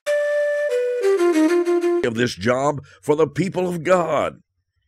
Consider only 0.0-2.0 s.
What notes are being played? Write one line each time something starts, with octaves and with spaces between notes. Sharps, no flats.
D5
B4
G4
F4
D#4
F4
F4
F4